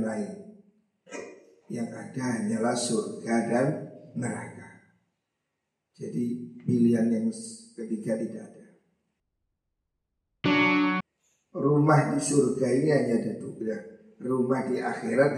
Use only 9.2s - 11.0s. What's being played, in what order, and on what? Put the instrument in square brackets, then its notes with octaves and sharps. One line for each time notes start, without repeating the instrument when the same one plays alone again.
[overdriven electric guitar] F#3 [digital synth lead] D4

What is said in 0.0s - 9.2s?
lain. Yang ada hanyalah surga dan neraka. Jadi pilihan yang ketiga tidak ada.